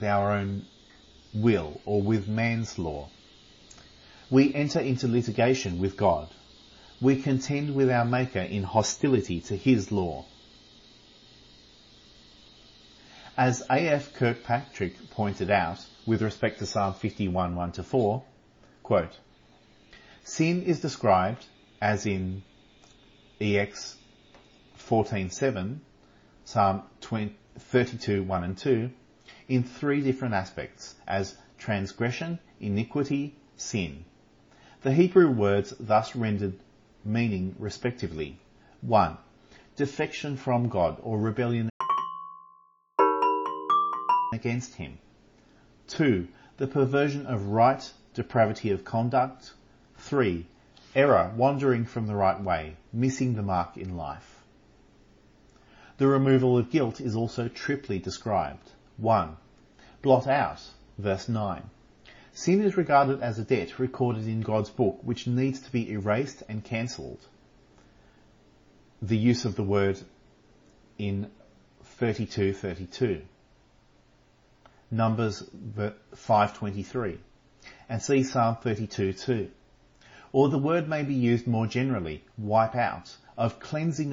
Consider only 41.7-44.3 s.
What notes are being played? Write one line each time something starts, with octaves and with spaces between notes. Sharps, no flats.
C6
C#6
C6
D#4 G4 A#4 C#5 B5
B5
C6
D6
C6
B5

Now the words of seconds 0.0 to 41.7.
our own will or with man's law. We enter into litigation with God. We contend with our Maker in hostility to His law. As A.F. Kirkpatrick pointed out with respect to Psalm 51 1 to 4, quote, Sin is described as in EX 14.7, Psalm 32 1 and 2, in three different aspects as transgression, iniquity, sin. The Hebrew words thus rendered meaning respectively. 1. Defection from God or rebellion